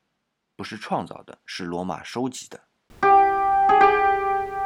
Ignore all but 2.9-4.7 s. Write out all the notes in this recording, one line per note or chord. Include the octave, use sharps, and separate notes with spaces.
G4
G#4
G4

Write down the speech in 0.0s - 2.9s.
不是创造的，是罗马收集的，